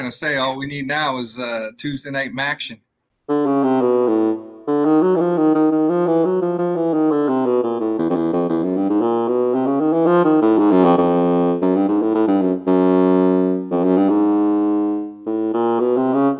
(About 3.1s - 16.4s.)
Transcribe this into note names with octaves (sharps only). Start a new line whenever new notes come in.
D3
C#3
C3
B2
A2
D3
D#3
F#3
E3
F3
D#3
D#3
D#3
F3
E3
F#3
F3
F3
E3
D#3
D3
C3
B2
A#2
A2
E2
F2
E2
F2
E2
F#2
G2
G#2
A#2
B2
C3
C#3
D#3
E3
F3
D#3
A2
G#2
F#2
F2
F2
F#2
G2
G#2
A2
A2
G2
F#2
F#2
F2
F#2
G2
G#2
A2
A#2
B2
C3
C#3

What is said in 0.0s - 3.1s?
going to say. All we need now is uh, Tuesday night action.